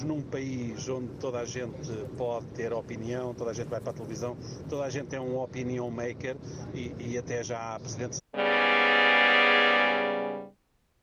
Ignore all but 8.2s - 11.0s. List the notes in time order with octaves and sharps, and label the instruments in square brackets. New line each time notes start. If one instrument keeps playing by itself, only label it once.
[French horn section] G#2 C#3 G3 B3 G#4 D5